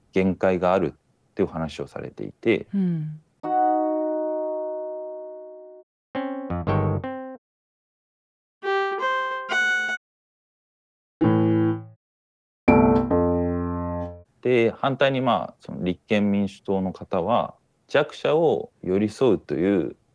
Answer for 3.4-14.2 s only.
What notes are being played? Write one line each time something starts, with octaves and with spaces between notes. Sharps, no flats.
D#4 F#4 F#5
C4 C#4
F2
G1 D#3 G#3 A4 C#5 G5
C4
G4
C5
F#5
A2 E3
G1 C2 C3 A3 D7
F2